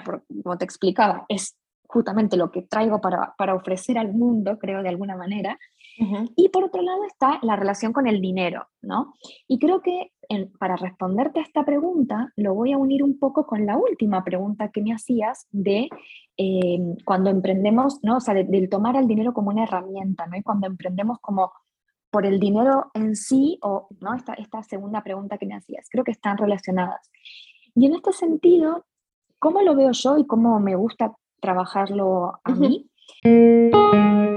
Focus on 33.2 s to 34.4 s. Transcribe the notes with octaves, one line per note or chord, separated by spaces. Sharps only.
A#3
G#4
G#3